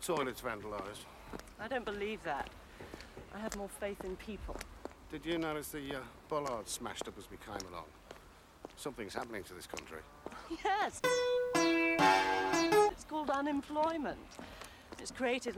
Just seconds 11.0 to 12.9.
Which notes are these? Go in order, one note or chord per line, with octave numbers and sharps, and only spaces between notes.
B4
E4
F#2
E4
G#4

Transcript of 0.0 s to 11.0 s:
toilets vandalised. I don't believe that. I have more faith in people. Did you notice the uh, bollards smashed up as we came along? Something's happening to this country. Yes,